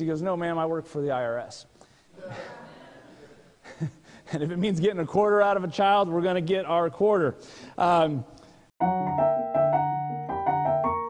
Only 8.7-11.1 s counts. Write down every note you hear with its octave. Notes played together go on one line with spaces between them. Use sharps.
F#3 F#5 A#5
D3
A#5
A#3 E5 G5
A#3
D3 E5 G5
D3 F#5 A#5
D3
A#3
G3 G5 B5
D3 F#5 A#5
A#3 E5 G5
A#3 A#5 C#6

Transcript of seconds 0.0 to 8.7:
He goes, no, ma'am, I work for the IRS. and if it means getting a quarter out of a child, we're going to get our quarter. Um,